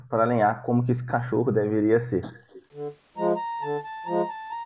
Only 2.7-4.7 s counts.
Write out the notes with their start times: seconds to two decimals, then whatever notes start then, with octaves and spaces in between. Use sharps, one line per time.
2.72 D3
3.17 F3 G#3 A#5
3.36 A#5
3.61 D3 A5
3.84 A5
4.06 F3 G#3 A#5
4.29 A5
4.50 A#5